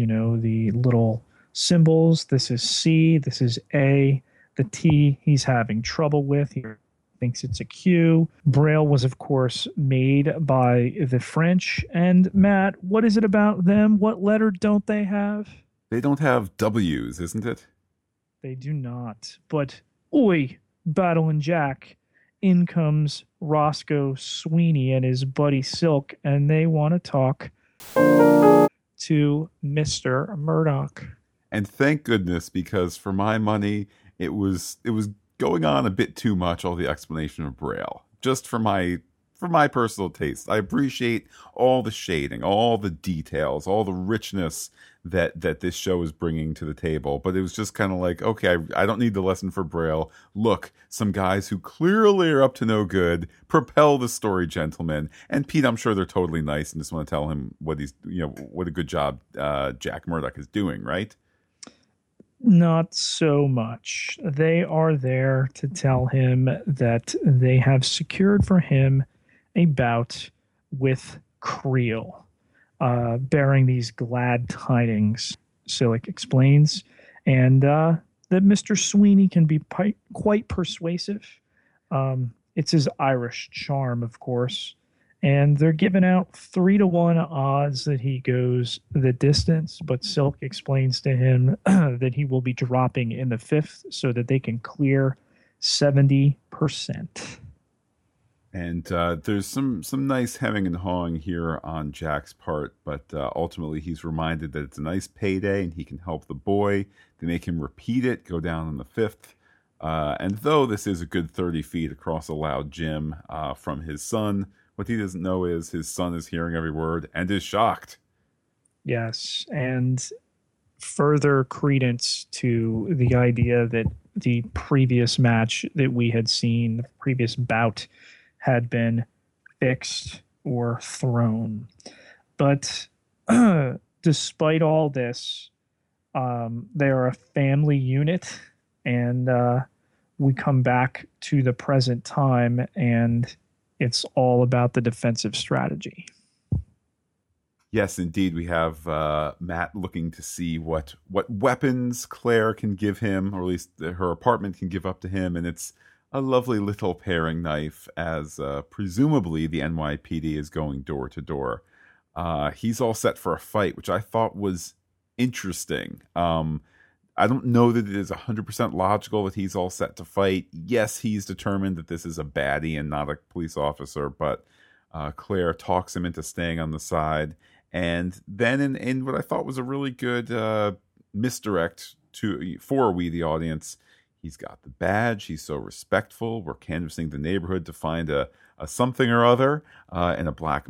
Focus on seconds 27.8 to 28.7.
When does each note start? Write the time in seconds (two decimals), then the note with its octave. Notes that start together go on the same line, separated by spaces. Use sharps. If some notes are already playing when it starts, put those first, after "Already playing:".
27.96 D3 F3 A#3 D4 C5
28.19 A#4
28.43 G#4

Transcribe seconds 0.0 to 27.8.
You know, the little symbols. This is C, this is A, the T he's having trouble with. He thinks it's a Q. Braille was, of course, made by the French. And Matt, what is it about them? What letter don't they have? They don't have W's, isn't it? They do not. But, oi, Battlin' Jack, in comes Roscoe Sweeney and his buddy Silk, and they want to talk